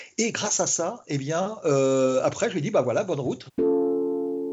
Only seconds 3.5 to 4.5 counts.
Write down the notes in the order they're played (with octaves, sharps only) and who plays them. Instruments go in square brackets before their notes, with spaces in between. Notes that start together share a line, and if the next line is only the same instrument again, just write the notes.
[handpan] C#4 F4 A4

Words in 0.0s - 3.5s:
Et grâce à ça, eh bien, euh, après, je lui dis, bah voilà, bonne route,